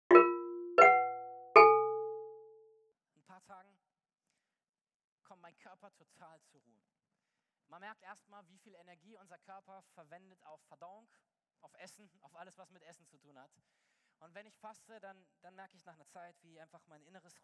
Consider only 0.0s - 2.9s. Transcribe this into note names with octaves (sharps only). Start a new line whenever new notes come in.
F4 A#4
B4 F#5
A4 G#5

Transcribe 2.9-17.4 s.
ein paar Tagen kommt mein Körper total zur Ruhe. Man merkt erstmal, wie viel Energie unser Körper verwendet auf Verdauung, auf Essen, auf alles, was mit Essen zu tun hat. Und wenn ich faste, dann, dann merke ich nach einer Zeit, wie einfach mein Inneres